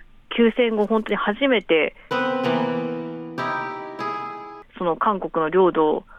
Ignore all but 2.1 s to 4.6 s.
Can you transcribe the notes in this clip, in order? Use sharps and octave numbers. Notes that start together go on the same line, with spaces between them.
B3 C4 B4
E3 A#3 B3
D#4 E4 G4
E4 G#4